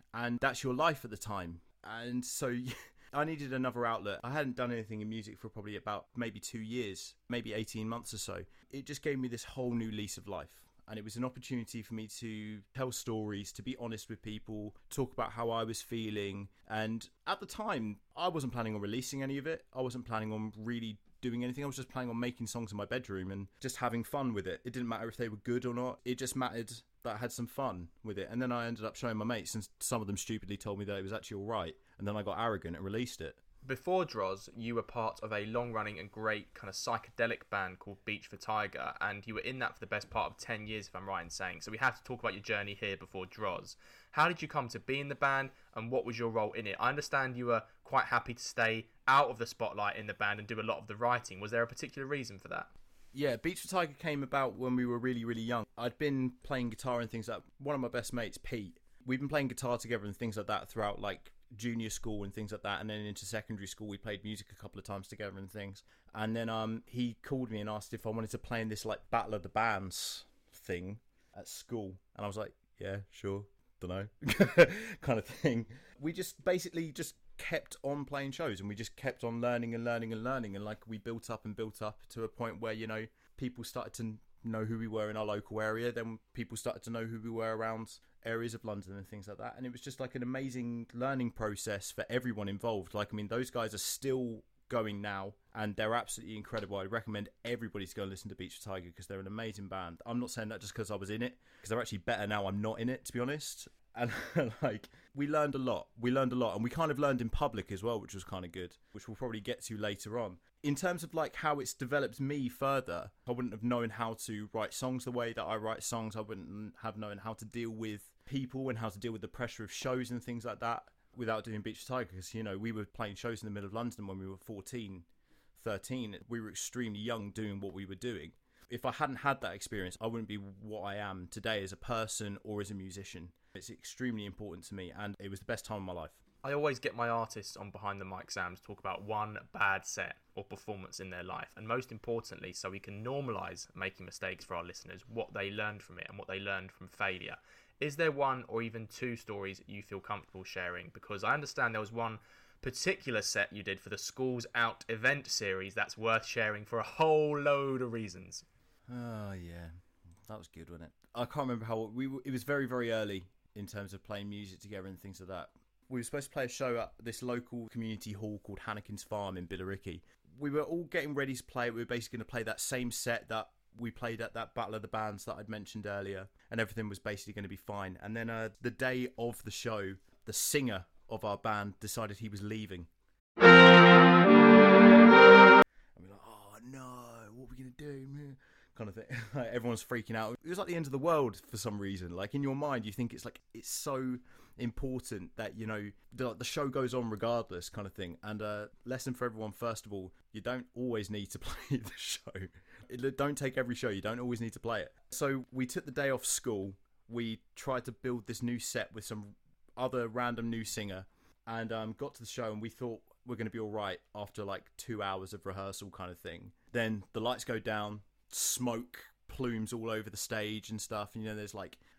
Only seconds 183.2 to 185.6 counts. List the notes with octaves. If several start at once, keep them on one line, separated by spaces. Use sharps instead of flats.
F3 C4 A#4
D3 G3 A#3 D4
G3 C4 A#4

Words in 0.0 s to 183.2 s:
and that's your life at the time. And so I needed another outlet. I hadn't done anything in music for probably about maybe two years, maybe 18 months or so. It just gave me this whole new lease of life. And it was an opportunity for me to tell stories, to be honest with people, talk about how I was feeling. And at the time, I wasn't planning on releasing any of it. I wasn't planning on really doing anything. I was just planning on making songs in my bedroom and just having fun with it. It didn't matter if they were good or not. It just mattered that I had some fun with it. And then I ended up showing my mates, and some of them stupidly told me that it was actually all right. And then I got arrogant and released it. Before Droz, you were part of a long running and great kind of psychedelic band called Beach for Tiger, and you were in that for the best part of 10 years, if I'm right in saying. So we have to talk about your journey here before Droz. How did you come to be in the band, and what was your role in it? I understand you were quite happy to stay out of the spotlight in the band and do a lot of the writing. Was there a particular reason for that? Yeah, Beach for Tiger came about when we were really, really young. I'd been playing guitar and things like one of my best mates, Pete. We've been playing guitar together and things like that throughout like junior school and things like that and then into secondary school we played music a couple of times together and things. And then um he called me and asked if I wanted to play in this like battle of the bands thing at school. And I was like yeah sure don't know kind of thing. We just basically just kept on playing shows and we just kept on learning and learning and learning. And like we built up and built up to a point where you know people started to know who we were in our local area. Then people started to know who we were around areas of London and things like that. And it was just like an amazing learning process for everyone involved. Like, I mean, those guys are still going now and they're absolutely incredible. I'd recommend everybody to go and listen to Beach for Tiger because they're an amazing band. I'm not saying that just because I was in it, because they're actually better now I'm not in it, to be honest and like we learned a lot. We learned a lot. And we kind of learned in public as well which was kind of good which we'll probably get to later on. In terms of like how it's developed me further i wouldn't have known how to write songs the way that i write songs. I wouldn't have known how to deal with people and how to deal with the pressure of shows and things like that without doing beach tiger because you know we were playing shows in the middle of london when we were 14 13 we were extremely young doing what we were doing. If I hadn't had that experience, I wouldn't be what I am today as a person or as a musician. It's extremely important to me, and it was the best time of my life. I always get my artists on behind the mic Sam to talk about one bad set or performance in their life, and most importantly, so we can normalize making mistakes for our listeners, what they learned from it and what they learned from failure. Is there one or even two stories you feel comfortable sharing? Because I understand there was one particular set you did for the Schools Out event series that's worth sharing for a whole load of reasons. Oh yeah, that was good, wasn't it? I can't remember how we. It was very very early in terms of playing music together and things like that. We were supposed to play a show at this local community hall called Hannekin's Farm in Billericay. we were all getting ready to play. We were basically going to play that same set that we played at that Battle of the Bands that I'd mentioned earlier, and everything was basically going to be fine. And then uh, the day of the show, the singer of our band decided he was leaving.